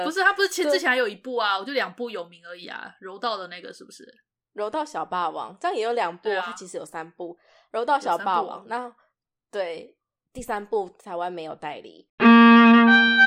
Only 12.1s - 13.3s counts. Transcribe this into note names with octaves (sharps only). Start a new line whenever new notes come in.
A#3
G5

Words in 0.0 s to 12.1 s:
不是他不是前之前还有一部啊，我就两部有名而已啊。柔道的那个是不是？柔道小霸王这样也有两部，啊，他其实有三部。柔道小霸王，那对第三部台湾没有代理，